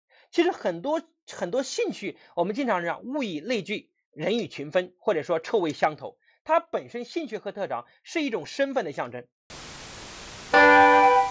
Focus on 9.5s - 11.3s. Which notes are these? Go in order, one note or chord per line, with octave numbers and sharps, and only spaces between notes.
D4 B4 G5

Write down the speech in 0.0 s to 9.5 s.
其实很多很多兴趣，我们经常讲物以类聚，人以群分，或者说臭味相投。它本身兴趣和特长是一种身份的象征，